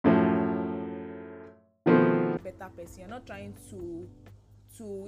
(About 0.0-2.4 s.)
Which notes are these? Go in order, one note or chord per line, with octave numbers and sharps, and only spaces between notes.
F#2 A2 F3
B2 D#3 F3 A3 B3 C4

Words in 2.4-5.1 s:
better person. You're not trying to to